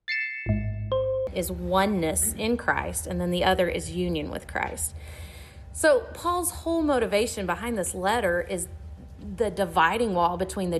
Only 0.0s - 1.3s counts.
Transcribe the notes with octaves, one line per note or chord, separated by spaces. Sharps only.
A6 C7 C#7 E7
A1 G#2
C5